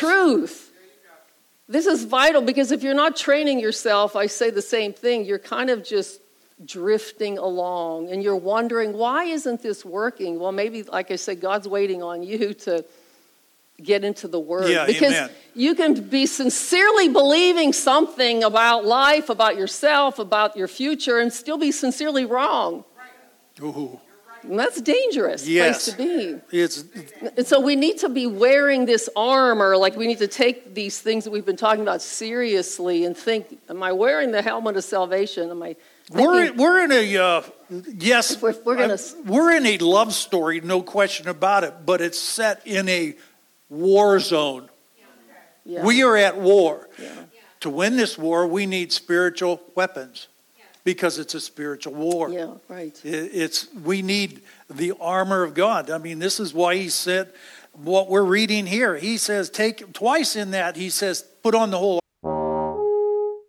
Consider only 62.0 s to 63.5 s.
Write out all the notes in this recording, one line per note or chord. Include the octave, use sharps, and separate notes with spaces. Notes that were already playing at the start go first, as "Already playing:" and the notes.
D#2
G#4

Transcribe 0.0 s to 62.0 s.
truth? This is vital because if you're not training yourself, I say the same thing, you're kind of just drifting along and you're wondering, why isn't this working? Well, maybe, like I said, God's waiting on you to get into the Word. Yeah, because amen. you can be sincerely believing something about life, about yourself, about your future, and still be sincerely wrong. Ooh. And that's dangerous Yes. place to be. It's And so we need to be wearing this armor, like we need to take these things that we've been talking about seriously and think, am I wearing the helmet of salvation? Am I we're we're in a uh, yes We're- we're gonna- I- we're in a love story, no question about it. But it's set in a war zone. yeah, We are at war. yeah. To win this war, we need spiritual weapons because it's a spiritual war. yeah, right. It- It's we need the armor of God. I mean, this is why he said what we're reading here. He says take twice in that he says put on the whole